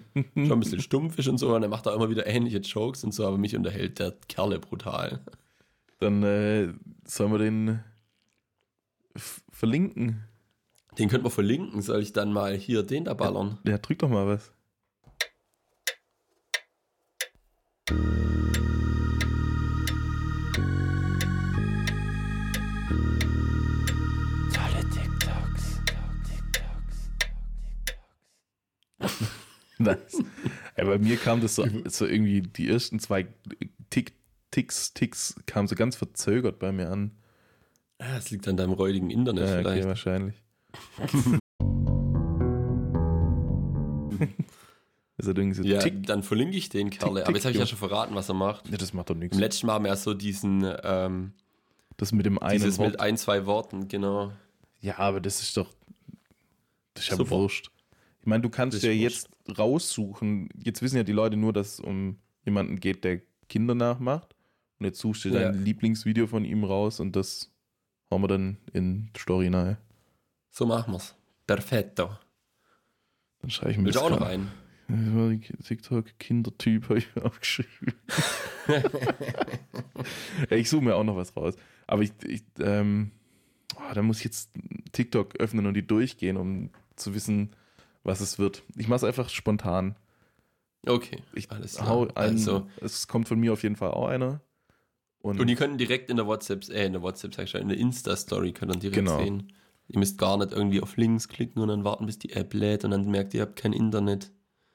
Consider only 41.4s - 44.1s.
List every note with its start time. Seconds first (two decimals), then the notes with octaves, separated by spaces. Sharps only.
41.60 F#1
41.87 F#1
42.15 E2
42.41 B2
42.68 F#1
42.95 E2
43.21 F#1
43.48 F#1
43.75 D2